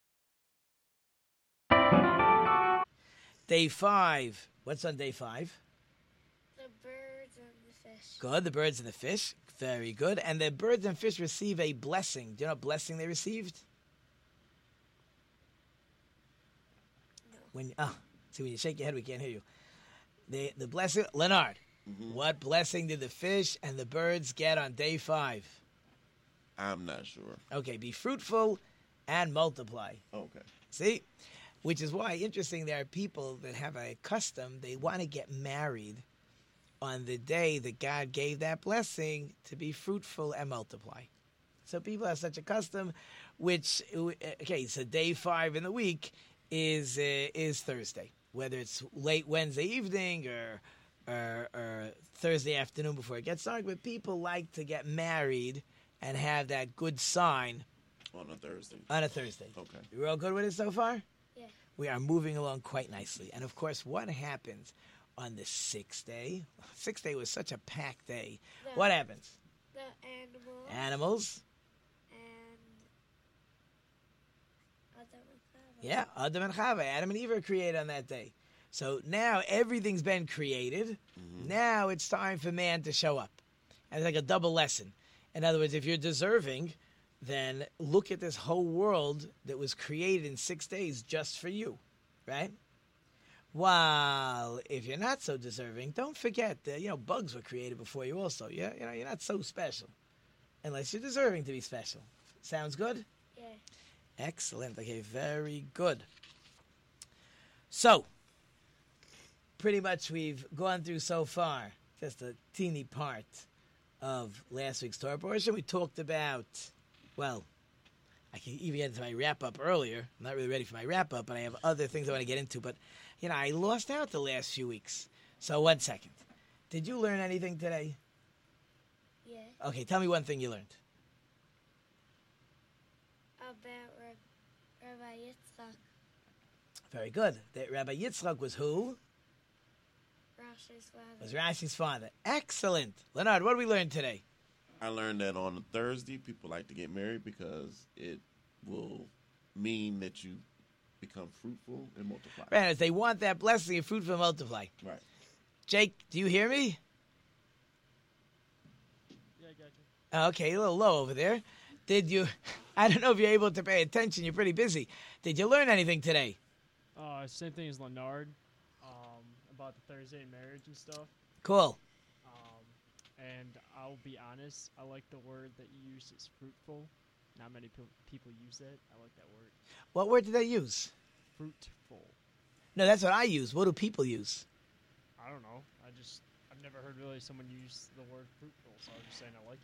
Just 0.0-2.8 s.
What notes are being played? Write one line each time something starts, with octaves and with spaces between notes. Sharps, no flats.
C4 E4 D5
F3 G3 B3 C#4
F4
G4 A4 D6
F#4 C#6 E6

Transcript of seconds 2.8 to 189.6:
Day five, what's on day five? The birds and the fish. Good, the birds and the fish. Very good. And the birds and fish receive a blessing. Do you know what blessing they received? No. When oh, see when you shake your head, we can't hear you. The the blessing, Leonard. What blessing did the fish and the birds get on day five? I'm not sure. Okay, be fruitful and multiply. Okay. See? Which is why, interesting, there are people that have a custom, they want to get married on the day that God gave that blessing to be fruitful and multiply. So people have such a custom, which, okay, so day five in the week is, uh, is Thursday. Whether it's late Wednesday evening or, or, or Thursday afternoon before it gets dark, but people like to get married and have that good sign On a Thursday. on a Thursday. Okay. We're all good with it so far? Yeah. We are moving along quite nicely. And of course, what happens on the sixth day? Sixth day was such a packed day. The, What happens? The animals Animals. and Adam and Chava. Yeah, Adam and Chava, Adam and Eve are created on that day. So now everything's been created. Mm-hmm. Now it's time for man to show up. And it's like a double lesson. In other words, if you're deserving, then look at this whole world that was created in six days just for you, right? While if you're not so deserving, don't forget that you know bugs were created before you. Also, yeah, you know you're not so special, unless you're deserving to be special. Sounds good. Yeah. Excellent. Okay, very good. So, pretty much we've gone through so far just a teeny part of last week's Torah portion. We talked about, well, I can even get into my wrap up earlier. I'm not really ready for my wrap up, but I have other things I want to get into. But, you know, I lost out the last few weeks. So, one second. Did you learn anything today? Yeah. Okay, tell me one thing you learned. About Rabbi Yitzchak, Very good. That Rabbi Yitzchak was who? Rashi's father. was Rashi's father. Excellent. Leonard, what did we learn today? I learned that on a Thursday, people like to get married because it will mean that you become fruitful and multiply. Brandon, they want that blessing of fruitful multiply. Right. Jake, do you hear me? Yeah, I got you. Okay, a little low over there. Did you? I don't know if you're able to pay attention. You're pretty busy. Did you learn anything today? Uh, same thing as Leonard, um, about the Thursday marriage and stuff. Cool. Um, and I'll be honest, I like the word that you use It's fruitful. Not many pe- people use that. I like that word. What word did they use? Fruitful. No, that's what I use. What do people use? I don't know. I just I've never heard really someone use the word fruitful, so I'm just saying I like